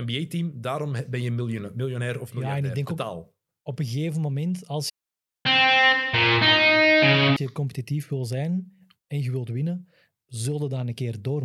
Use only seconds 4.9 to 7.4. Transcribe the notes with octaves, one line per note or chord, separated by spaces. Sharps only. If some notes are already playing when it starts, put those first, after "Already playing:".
C4
A#2
D#4
C#3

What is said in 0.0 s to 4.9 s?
NBA-team. Daarom ben je miljoen- miljonair of en ik miljardair. denk totaal. Op een gegeven moment, als